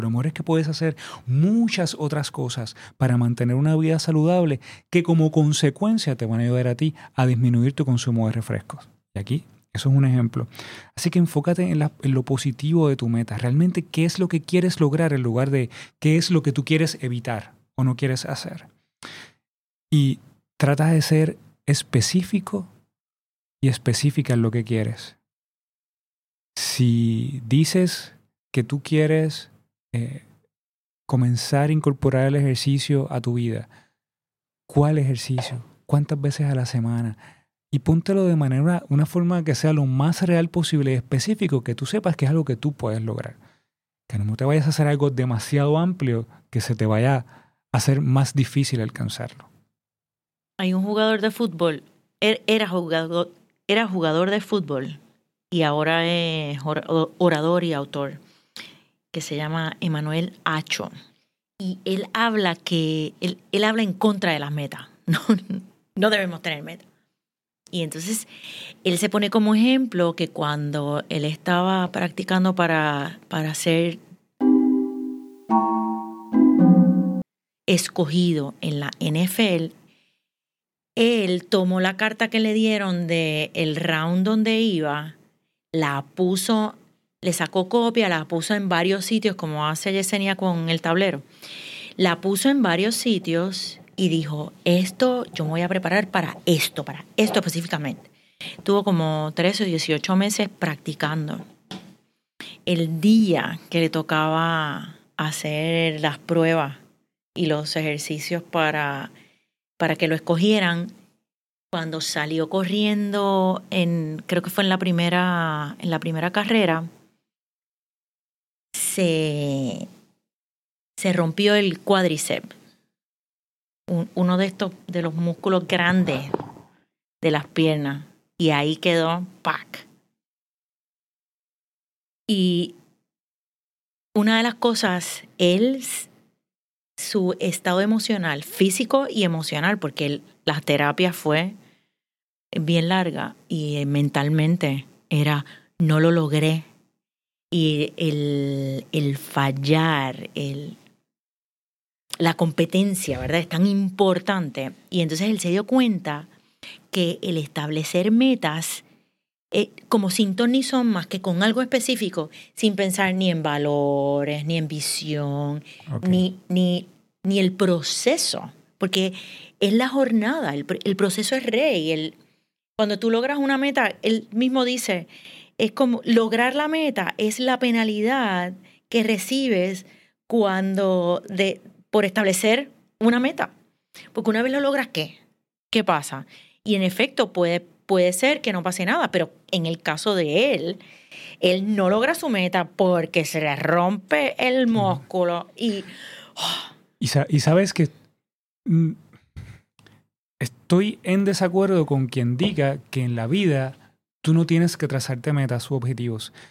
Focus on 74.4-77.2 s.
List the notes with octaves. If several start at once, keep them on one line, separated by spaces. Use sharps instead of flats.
C4 D#4 G4
A3 E4 G5 A#5 C#6
A3 C4 D#4 F4
F3 F#3 B3 C#4 C5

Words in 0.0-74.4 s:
lo mejor es que puedes hacer muchas otras cosas para mantener una vida saludable que como consecuencia te van a ayudar a ti a disminuir tu consumo de refrescos. Y aquí eso es un ejemplo. Así que enfócate en, lo positivo de tu meta. Realmente, ¿qué es lo que quieres lograr en lugar de qué es lo que tú quieres evitar o no quieres hacer? Y trata de ser específico y específica en lo que quieres. Si dices que tú quieres eh, comenzar a incorporar el ejercicio a tu vida, ¿cuál ejercicio? ¿Cuántas veces a la semana? Y póntelo de manera, una forma que sea lo más real posible y específico, que tú sepas que es algo que tú puedes lograr. Que no te vayas a hacer algo demasiado amplio que se te vaya a hacer más difícil alcanzarlo. Hay un jugador de fútbol, er, era jugador, era jugador de fútbol y ahora es orador y autor, que se llama Emanuel Acho. Y él habla que él, él habla en contra de las metas. No, no debemos tener metas y entonces él se pone como ejemplo que cuando él estaba practicando para, para ser